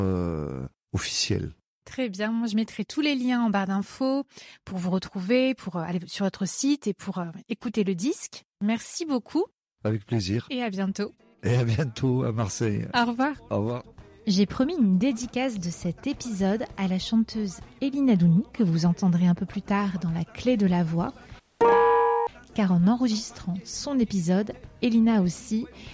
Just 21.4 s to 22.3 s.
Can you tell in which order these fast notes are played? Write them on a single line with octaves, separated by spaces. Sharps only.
A#4 D6 G#5 B5